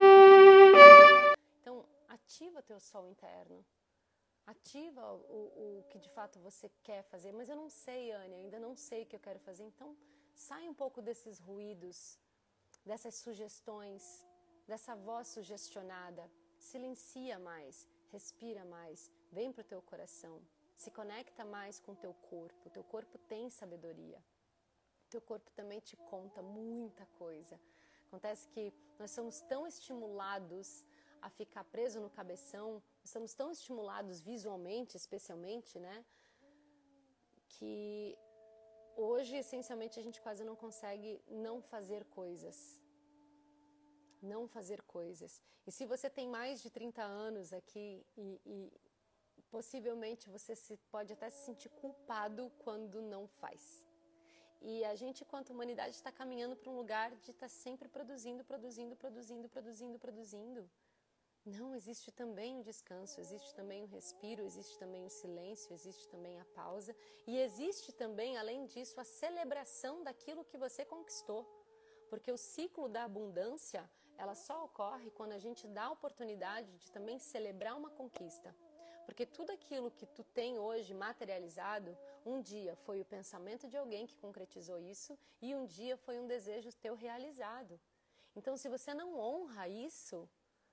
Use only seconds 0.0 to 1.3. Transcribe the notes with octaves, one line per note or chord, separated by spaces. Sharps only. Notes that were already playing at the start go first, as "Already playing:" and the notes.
Already playing: G4
D5